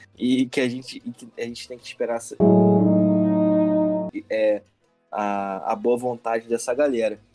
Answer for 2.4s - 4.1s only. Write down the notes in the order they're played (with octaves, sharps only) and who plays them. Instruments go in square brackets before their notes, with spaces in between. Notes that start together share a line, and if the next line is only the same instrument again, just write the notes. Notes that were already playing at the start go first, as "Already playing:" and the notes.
Already playing: [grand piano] A2 F#3 A3 E4 [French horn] G#3
[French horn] D#4